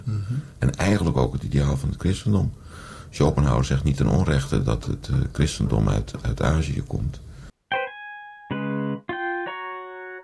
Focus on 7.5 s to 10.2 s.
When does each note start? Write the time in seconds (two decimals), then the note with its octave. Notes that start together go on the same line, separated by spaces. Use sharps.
7.72 B4 C5 G5
7.87 G#5
8.51 C#3 G#3 B4
9.09 F4 G5
9.46 F#4 C#5 A#5 C#6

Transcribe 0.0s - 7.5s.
Mm -hmm. En eigenlijk ook het ideaal van het christendom. Schopenhauer zegt niet ten onrechte dat het uh, christendom uit, uit Azië komt.